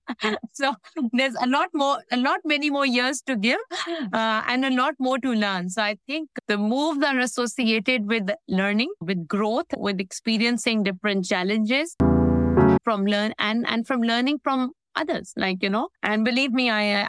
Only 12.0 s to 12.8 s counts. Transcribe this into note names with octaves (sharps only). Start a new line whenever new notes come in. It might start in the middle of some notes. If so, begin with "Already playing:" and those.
Already playing: E2 C#3 E3 G3
C#3 F#3 A3 C#4